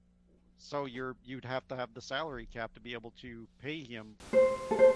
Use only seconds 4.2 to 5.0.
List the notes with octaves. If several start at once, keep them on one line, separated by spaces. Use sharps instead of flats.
C5
A4
C5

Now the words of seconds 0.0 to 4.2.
so you're you'd have to have the salary cap to be able to pay him